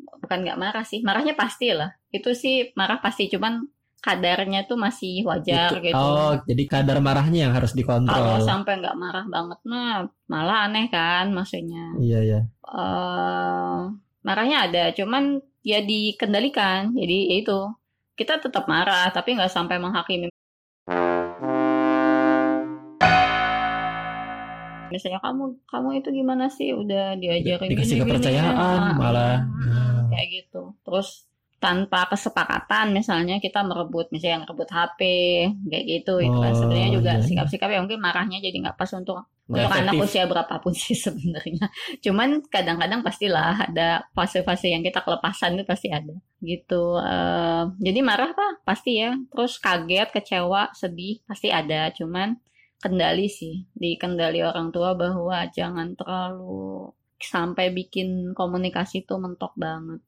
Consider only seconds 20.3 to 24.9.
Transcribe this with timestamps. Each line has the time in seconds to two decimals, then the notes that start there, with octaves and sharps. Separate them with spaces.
20.88 F2
21.41 C3 D#4
23.01 A1 F#5 D#7